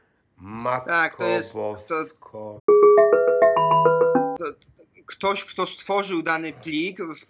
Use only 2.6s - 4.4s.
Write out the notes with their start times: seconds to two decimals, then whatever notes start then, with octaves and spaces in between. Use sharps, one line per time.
2.68 G#4
2.83 G#4
2.98 E5
3.13 B4
3.27 B4
3.42 E5
3.56 B5
3.71 B5
3.85 B4
4.01 B4
4.15 C#4